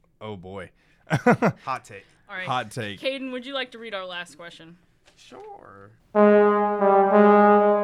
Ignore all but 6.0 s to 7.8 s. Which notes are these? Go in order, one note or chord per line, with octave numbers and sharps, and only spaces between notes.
G#3
G3
G#3